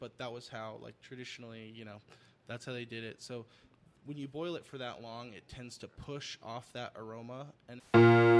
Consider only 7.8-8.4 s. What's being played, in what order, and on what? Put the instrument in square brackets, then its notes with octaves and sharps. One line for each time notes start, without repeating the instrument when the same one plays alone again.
[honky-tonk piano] A#2